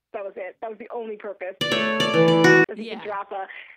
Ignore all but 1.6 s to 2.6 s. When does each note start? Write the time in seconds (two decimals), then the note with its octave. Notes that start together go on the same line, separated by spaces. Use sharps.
1.61 D5
1.71 A3 C#5
2.00 D5
2.14 E3
2.28 D5
2.44 F#4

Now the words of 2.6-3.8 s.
If he Yeah. could drop a